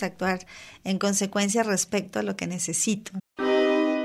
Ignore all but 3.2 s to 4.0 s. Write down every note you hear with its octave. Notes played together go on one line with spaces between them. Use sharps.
C4 D#4 G4 B4 D#5